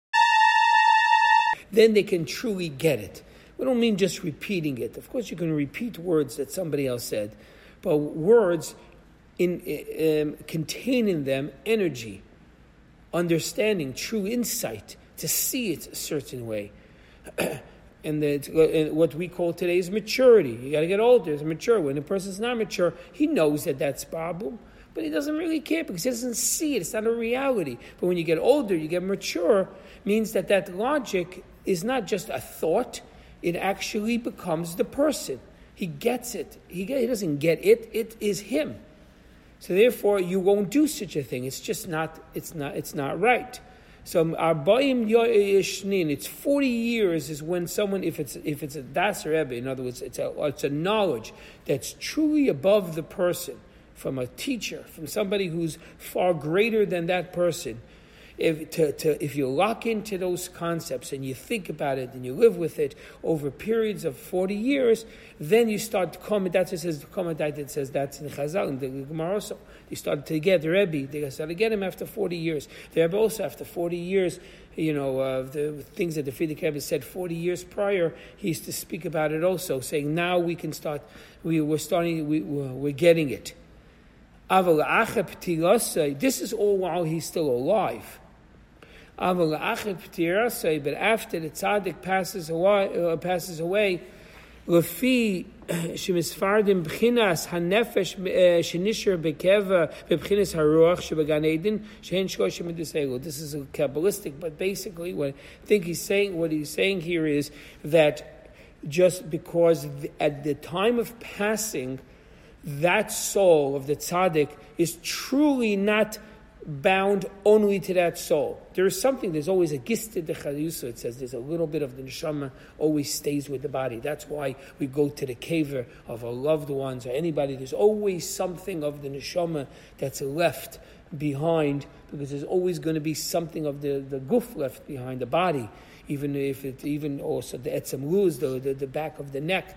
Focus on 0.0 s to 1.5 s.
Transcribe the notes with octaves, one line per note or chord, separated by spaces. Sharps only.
A5 A#5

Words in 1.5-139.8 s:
then they can truly get it. We don't mean just repeating it. Of course, you can repeat words that somebody else said, but words in, um, contain in them energy, understanding, true insight, to see it a certain way. and the, what we call today is maturity. You got to get older. It's mature. When a person's not mature, he knows that that's a problem but he doesn't really care because he doesn't see it. It's not a reality. But when you get older, you get mature, means that that logic is not just a thought, it actually becomes the person. He gets it. He, get, he doesn't get it, it is him. So therefore, you won't do such a thing. It's just not, it's not, it's not right. So um, Arbaim Yishnin, it's 40 years is when someone, if it's if it's a Das Rebbe, in other words, it's a, it's a knowledge that's truly above the person from a teacher, from somebody who's far greater than that person, if, to, to, if you lock into those concepts and you think about it and you live with it over periods of 40 years, then you start to come, that's it says, comment it says that's in Chazal, in the Gemara also. You start to get the Rebbe, they start to get him after 40 years. The Rebbe also after 40 years, you know, uh, the things that the Frierdiker Rebbe said 40 years prior, he used to speak about it also, saying now we can start, we, we're starting, we, we're getting it. This is all while he's still alive. But after the tzaddik passes away, uh, passes away, לפי שמספרדים בחינס הנפש שנשאר בקבע בבחינס הרוח שבגן עדן שהן שלושה מדסגו. This is a Kabbalistic, but basically what I think he's saying, what he's saying here is that just because at the time of passing that soul of the tzaddik is truly not bound only to that soul. There is something, there's always a gisted de chayusa. It says there's a little bit of the neshama always stays with the body. That's why we go to the kever of our loved ones or anybody. There's always something of the neshama that's left behind because there's always going to be something of the, the goof left behind the body even if it even also the etzem luz, the, the, the back of the neck,